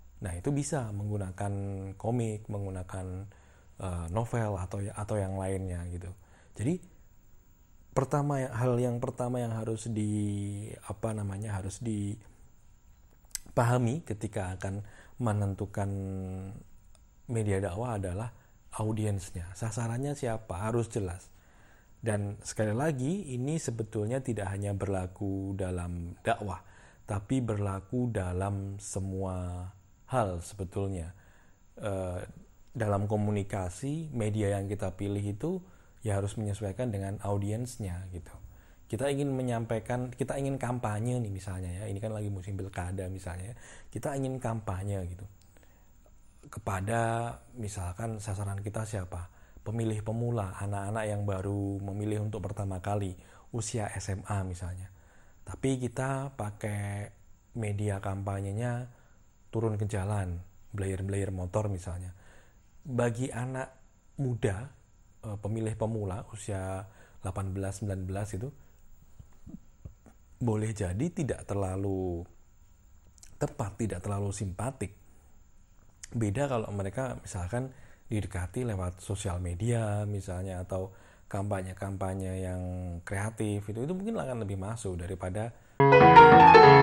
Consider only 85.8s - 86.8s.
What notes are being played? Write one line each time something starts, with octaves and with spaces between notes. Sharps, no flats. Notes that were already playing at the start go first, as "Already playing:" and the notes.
Already playing: C#3
B4 B5
E2
A#4 A#5
E2
A5
G#5
A4 A5
C#3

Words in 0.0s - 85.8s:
Nah itu bisa menggunakan komik, menggunakan uh, novel atau atau yang lainnya gitu. Jadi pertama hal yang pertama yang harus di apa namanya harus dipahami ketika akan menentukan media dakwah adalah audiensnya, sasarannya siapa harus jelas. Dan sekali lagi ini sebetulnya tidak hanya berlaku dalam dakwah, tapi berlaku dalam semua hal sebetulnya. Uh, dalam komunikasi media yang kita pilih itu ya harus menyesuaikan dengan audiensnya gitu. Kita ingin menyampaikan kita ingin kampanye nih misalnya ya ini kan lagi musim pilkada misalnya ya. kita ingin kampanye gitu. Kepada misalkan sasaran kita siapa? Pemilih pemula anak-anak yang baru memilih untuk pertama kali usia SMA misalnya. Tapi kita pakai media kampanyenya turun ke jalan, belayer-belayer motor misalnya. Bagi anak muda, eh, pemilih pemula usia 18-19 itu boleh jadi tidak terlalu tepat, tidak terlalu simpatik. Beda kalau mereka misalkan didekati lewat sosial media misalnya atau kampanye-kampanye yang kreatif itu itu mungkin akan lebih masuk daripada